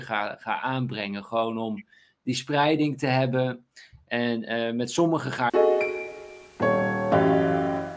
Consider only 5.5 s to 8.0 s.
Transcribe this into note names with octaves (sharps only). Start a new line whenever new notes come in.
F#4 G#4 A4 D#5
D7
D#1 C#5
A1 F#2 E3 G4 F5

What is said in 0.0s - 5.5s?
ga, ga aanbrengen. Gewoon om die spreiding te hebben. En met sommige ga